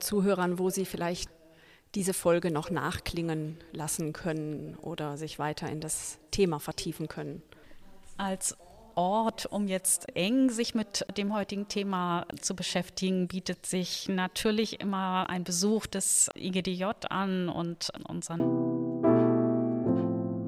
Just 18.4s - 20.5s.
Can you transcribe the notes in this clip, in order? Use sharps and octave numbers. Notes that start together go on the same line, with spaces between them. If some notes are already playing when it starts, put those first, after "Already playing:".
Already playing: C3 E3 B3 E4 G4
B2 A3 E4 G4
A2 F3 C4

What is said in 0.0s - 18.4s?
Zuhörern, wo sie vielleicht diese Folge noch nachklingen lassen können oder sich weiter in das Thema vertiefen können. Als Ort, um jetzt eng sich mit dem heutigen Thema zu beschäftigen, bietet sich natürlich immer ein Besuch des IGDJ an und unseren